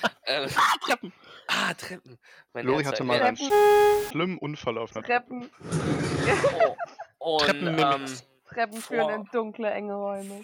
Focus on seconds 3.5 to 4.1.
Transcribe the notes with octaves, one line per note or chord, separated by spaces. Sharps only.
G#4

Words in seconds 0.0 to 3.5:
ähm, Treppen. ah, Treppen. Mein Lori Herz hatte mal einen Treppen.